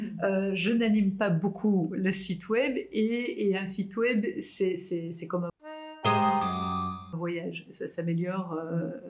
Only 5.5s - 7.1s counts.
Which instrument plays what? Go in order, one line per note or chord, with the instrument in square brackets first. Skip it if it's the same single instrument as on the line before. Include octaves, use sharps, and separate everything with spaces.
[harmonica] D#4
[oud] G#3 C5 D#5 [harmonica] G4 G5 A#5
[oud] F#2 [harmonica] D6 D#6